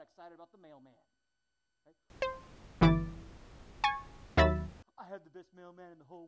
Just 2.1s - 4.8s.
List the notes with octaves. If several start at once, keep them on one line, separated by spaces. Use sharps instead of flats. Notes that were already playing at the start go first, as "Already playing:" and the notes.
C5
G1 E3 E4 D6 A6
G#5 C#6 A6
D#2 F#3 E5 B5 E6 A6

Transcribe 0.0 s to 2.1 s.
excited about the mailman? Right?